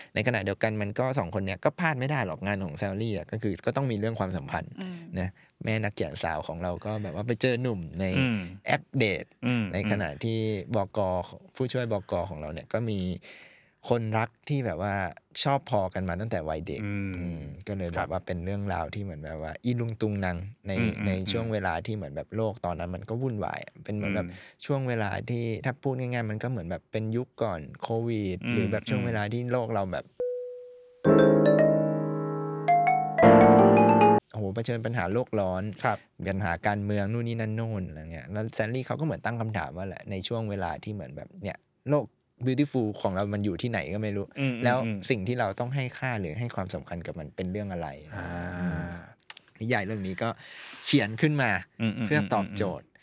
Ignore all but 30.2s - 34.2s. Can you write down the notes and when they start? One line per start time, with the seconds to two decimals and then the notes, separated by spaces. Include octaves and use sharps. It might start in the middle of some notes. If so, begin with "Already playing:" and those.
Already playing: B4
31.05 D#3 G#3 C#4 E4 A4 C5
31.19 C5
31.46 D5
31.59 D#5
32.68 F5
32.87 F#5
33.18 E5
33.23 A2 F3 A#3 D4 F5
33.41 F#5
33.52 F#5
33.59 G4 G5
33.77 G#5
33.89 A5
34.01 G#4 G#5